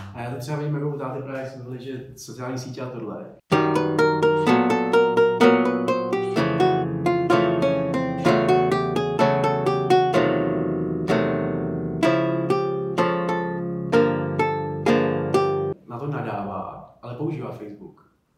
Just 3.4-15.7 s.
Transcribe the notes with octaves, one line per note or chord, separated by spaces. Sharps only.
F#2 D#3 G3 G4
B4
A#4
A#4
A#2 F#3 B3 A4
A4
A#4
A#4
A#2 F#3 B3 A#4
B4
C5
G4
F2 C#3 E3 A3
F#4
F4
F2 C#3 E3 A3 F4
C#4
C4
E2 C#3 F#3 A3 F4
F#4
G4
G#4
E2 C#3 F#3 A3 A4
A4
G4
F#4
E2 C3 D#3 F#3 A3 F4
E2 C3 D#3 F#3 A3
C#2 C#3 F3 E4
G4
C#2 C#3 F3 A4
A4
G2 D3 F3 A#3 A#4
A4
G2 D3 F3 A#3 G#4
G4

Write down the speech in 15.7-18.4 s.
na to nadává, ale používá Facebook.